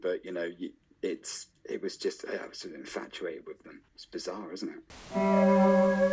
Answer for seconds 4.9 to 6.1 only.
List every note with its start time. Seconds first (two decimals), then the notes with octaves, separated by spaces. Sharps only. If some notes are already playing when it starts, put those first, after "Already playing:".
5.12 G3 E5
5.34 C#5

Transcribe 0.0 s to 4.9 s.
But you know, it's it was just I was infatuated with them. It's bizarre, isn't it?